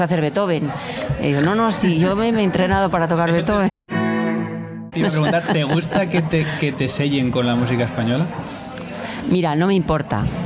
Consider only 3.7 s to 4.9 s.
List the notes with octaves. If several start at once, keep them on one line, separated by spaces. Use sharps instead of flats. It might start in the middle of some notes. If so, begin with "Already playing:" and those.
A2 E3 F#4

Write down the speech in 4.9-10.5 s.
Te, gusta que te, que te sellen con la música española? Mira, no me importa